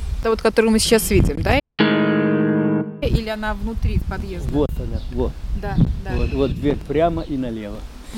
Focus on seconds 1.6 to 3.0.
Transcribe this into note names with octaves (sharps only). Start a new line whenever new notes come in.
A2 D#3 G#3